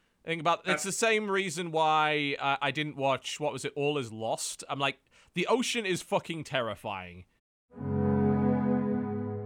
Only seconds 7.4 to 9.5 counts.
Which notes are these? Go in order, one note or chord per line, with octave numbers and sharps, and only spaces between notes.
F#2 C#3 G#3 B3
G#2